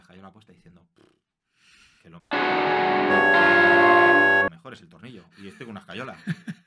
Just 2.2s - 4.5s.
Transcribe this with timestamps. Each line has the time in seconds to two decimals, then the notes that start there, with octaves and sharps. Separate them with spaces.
2.33 D4 F#4 G#4
3.10 G2 C#5
3.35 D4 F4